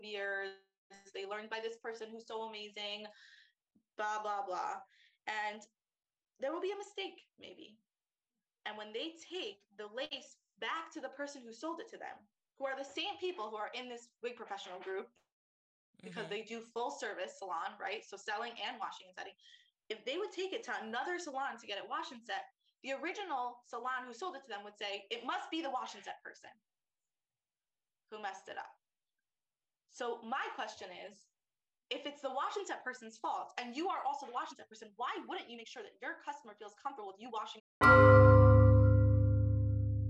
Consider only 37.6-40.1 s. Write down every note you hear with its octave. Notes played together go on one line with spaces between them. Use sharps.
D2 G#2 C3 B3 D6 F6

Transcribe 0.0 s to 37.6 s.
years, they learned by this person who's so amazing, blah, blah, blah. And there will be a mistake, maybe. And when they take the lace back to the person who sold it to them, who are the same people who are in this wig professional group because mm-hmm. they do full service salon, right? So selling and washing and setting. If they would take it to another salon to get it wash and set, the original salon who sold it to them would say, it must be the wash and set person who messed it up. So my question is, if it's the wash and set person's fault and you are also the wash and set person, why wouldn't you make sure that your customer feels comfortable with you washing